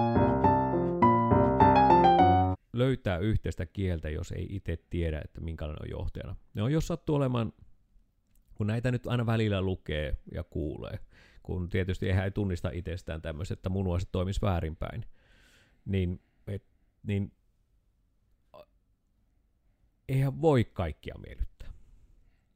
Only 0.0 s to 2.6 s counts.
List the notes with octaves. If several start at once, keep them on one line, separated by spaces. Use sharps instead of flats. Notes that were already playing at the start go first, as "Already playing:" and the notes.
Already playing: A#2 G#5
C2
C2 A5
F3
A#2 B5
C2
C2 A5
G#5
F3 A5
G5
F#2 F#5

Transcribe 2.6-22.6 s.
löytää yhteistä kieltä, jos ei itse tiedä, että minkälainen on johtajana. Ne on jos sattuu olemaan, kun näitä nyt aina välillä lukee ja kuulee, kun tietysti eihän ei tunnista itsestään tämmöiset, että munuaiset toimisi väärinpäin, niin, et, niin eihän voi kaikkia miellyttää.